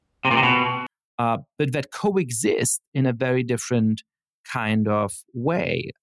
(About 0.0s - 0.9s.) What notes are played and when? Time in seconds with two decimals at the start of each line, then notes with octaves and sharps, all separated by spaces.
0.25 C3
0.31 A#2
0.37 C3
0.43 B2